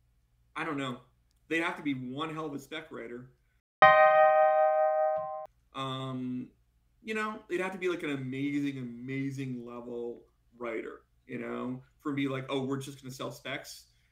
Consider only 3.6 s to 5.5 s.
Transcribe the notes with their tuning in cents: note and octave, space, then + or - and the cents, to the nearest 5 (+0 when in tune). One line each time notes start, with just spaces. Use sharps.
D#5 +0 G5 -25 C6 +0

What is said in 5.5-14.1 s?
Um, you know, they'd have to be like an amazing, amazing level writer, you know, for me, like, oh, we're just going to sell specs